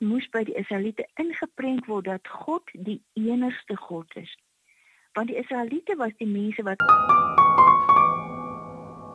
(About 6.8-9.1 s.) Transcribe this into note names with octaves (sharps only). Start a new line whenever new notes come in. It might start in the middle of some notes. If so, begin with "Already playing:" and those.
Already playing: F6
D#6
D6
C#6
C6
C#6
C#6
D6